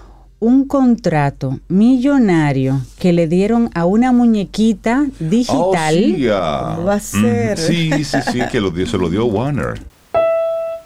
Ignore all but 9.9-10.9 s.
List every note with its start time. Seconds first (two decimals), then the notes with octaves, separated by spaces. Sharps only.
10.14 E5